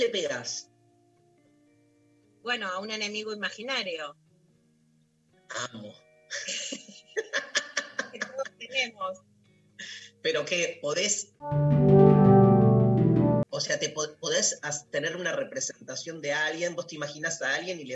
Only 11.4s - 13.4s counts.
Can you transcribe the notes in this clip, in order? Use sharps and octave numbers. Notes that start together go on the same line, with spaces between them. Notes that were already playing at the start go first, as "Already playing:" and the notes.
Already playing: D4
D3
G3 B3
D3 G4
A4
G3 B3 G4
B2 G4
A3
B2
A3
E3 E4
A3 D4